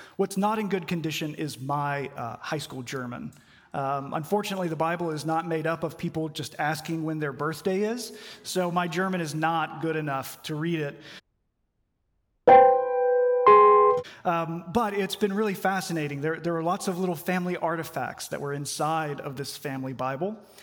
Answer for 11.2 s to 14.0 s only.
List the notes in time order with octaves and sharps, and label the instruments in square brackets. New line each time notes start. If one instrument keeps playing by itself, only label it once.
[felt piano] B4 C5 G5
[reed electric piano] G#4 C6